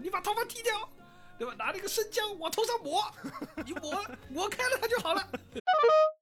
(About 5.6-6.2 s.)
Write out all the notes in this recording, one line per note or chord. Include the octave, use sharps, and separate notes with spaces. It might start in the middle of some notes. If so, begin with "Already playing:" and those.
F#5
D#5
D5
A#4
D#5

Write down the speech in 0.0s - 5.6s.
你把头发剃掉，对吧？拿那个生姜往头上抹，你抹抹开了它就好了。